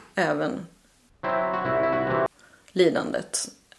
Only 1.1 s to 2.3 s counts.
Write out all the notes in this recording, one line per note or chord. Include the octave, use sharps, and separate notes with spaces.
F#3 C4 E4
F#4
C2 E4
E4
F#4
C3 E3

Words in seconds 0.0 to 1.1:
Även